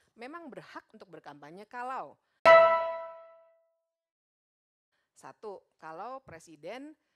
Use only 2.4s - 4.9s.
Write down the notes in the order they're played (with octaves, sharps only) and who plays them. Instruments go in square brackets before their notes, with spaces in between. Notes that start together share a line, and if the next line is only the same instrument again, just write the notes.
[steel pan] E5 B5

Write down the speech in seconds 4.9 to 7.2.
satu, kalau presiden